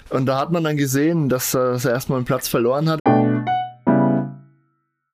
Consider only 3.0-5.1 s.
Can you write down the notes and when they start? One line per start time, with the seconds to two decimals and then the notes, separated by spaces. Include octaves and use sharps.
3.06 B2 A3 D4 G5
3.47 F#5
3.87 C#3 G3 B3 E4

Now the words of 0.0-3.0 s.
Und da hat man dann gesehen, dass, dass er erstmal einen Platz verloren hat.